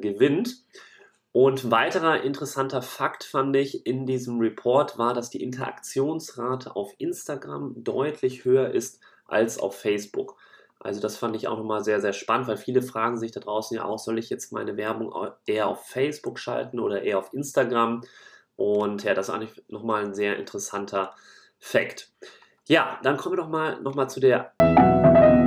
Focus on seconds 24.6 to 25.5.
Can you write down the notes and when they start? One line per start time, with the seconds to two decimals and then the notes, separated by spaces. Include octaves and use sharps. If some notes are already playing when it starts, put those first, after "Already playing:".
Already playing: E2 E5
24.77 B2 F#3 B3 F#5
25.04 E2 E5
25.15 E5
25.22 D#5
25.30 B3